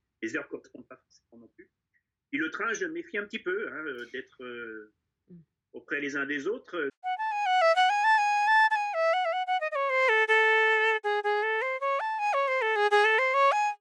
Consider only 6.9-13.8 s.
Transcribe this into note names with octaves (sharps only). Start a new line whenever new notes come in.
F#5
A5
G#5
F#5
E5
F#5
G#5
A5
G#5
A5
A5
G#5
E5
F#5
E5
F#5
F#5
D#5
D#5
C#5
C5
A4
A4
G#4
G#4
A4
C5
C#5
A5
G#5
C#5
C5
A4
G#4
G#4
A4
C5
C#5
G#5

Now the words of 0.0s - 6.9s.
Les heures ne correspondent pas forcément non plus. Et le train, je me méfie un petit peu hein, euh, d'être euh, mm. auprès les uns des autres.